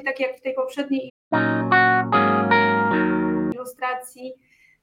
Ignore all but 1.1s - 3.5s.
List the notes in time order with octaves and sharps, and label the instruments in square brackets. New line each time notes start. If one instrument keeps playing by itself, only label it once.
[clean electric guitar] A#2 F#3 C#4 D#4
F#4
G#2 F#3 A#3 C#4 G#4
A#4
D#2 D#3 F#3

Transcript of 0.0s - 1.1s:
tak jak w tej poprzedniej